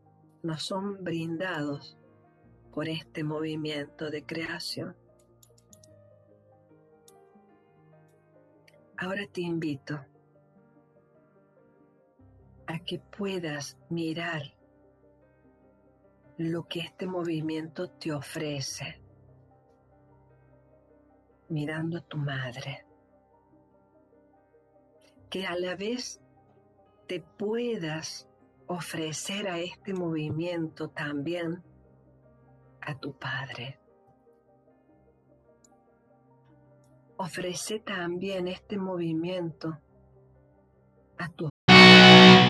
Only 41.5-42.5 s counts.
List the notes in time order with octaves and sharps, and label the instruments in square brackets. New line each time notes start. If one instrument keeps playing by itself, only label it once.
[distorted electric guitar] B1 F#4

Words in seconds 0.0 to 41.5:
nos son brindados por este movimiento de creación. Ahora te invito a que puedas mirar lo que este movimiento te ofrece, mirando a tu madre. que a la vez te puedas ofrecer a este movimiento también a tu Padre. Ofrece también este movimiento a tus